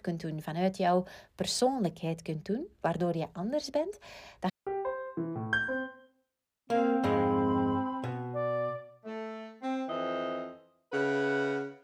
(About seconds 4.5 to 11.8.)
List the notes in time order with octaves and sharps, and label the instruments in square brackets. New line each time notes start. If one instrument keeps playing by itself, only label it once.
[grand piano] G4
C5
E3
A2
G6
C4
[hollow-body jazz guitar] A#3 [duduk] C4 [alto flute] F5
[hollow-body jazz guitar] F2 G#2 G#3 [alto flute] B5
[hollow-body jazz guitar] B2
[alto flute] D5
[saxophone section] A3
C4
F2 E3 C5 D#5
C#3 B4 E5 F#5